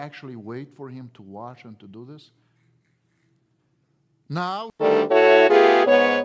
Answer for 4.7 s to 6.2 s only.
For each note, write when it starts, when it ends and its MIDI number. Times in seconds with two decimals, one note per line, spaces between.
4.81 5.02 38
4.81 5.02 50
4.81 5.02 51
4.81 5.02 55
4.81 5.02 57
4.81 5.02 69
5.11 5.47 45
5.11 5.47 57
5.11 5.47 64
5.11 5.47 66
5.11 5.47 69
5.11 5.47 73
5.50 5.83 57
5.50 5.83 59
5.50 5.83 65
5.50 5.83 67
5.50 5.83 68
5.86 6.19 44
5.86 6.19 59
5.86 6.19 73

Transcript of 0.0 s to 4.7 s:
actually wait for him to wash and to do this? Now